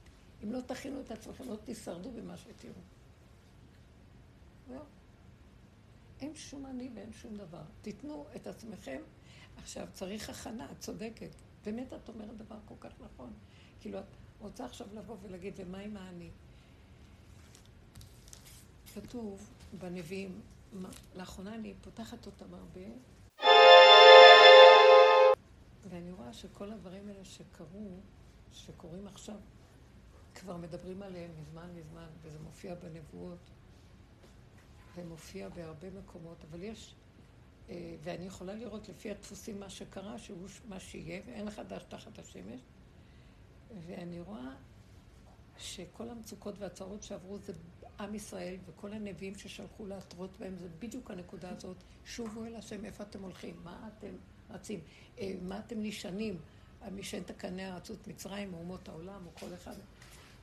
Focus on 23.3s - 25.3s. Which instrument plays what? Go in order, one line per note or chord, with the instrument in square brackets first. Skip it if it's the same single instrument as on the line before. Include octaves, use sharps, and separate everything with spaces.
[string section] G#4 A4 C5 [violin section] D#5 F5 A6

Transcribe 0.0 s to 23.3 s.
אם לא תכינו את עצמכם, לא תישרדו במה שתראו. זהו. אין שום אני ואין שום דבר. תיתנו את עצמכם. עכשיו, צריך הכנה, את צודקת. באמת את אומרת דבר כל כך נכון. כאילו, את רוצה עכשיו לבוא ולהגיד, ומה עם האני? כתוב בנביאים, לאחרונה אני פותחת אותם הרבה,